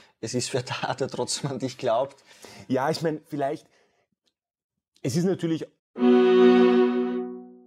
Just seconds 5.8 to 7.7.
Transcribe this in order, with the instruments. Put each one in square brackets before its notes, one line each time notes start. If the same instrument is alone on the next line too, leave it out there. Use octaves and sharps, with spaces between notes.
[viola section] F#3 B3 F#4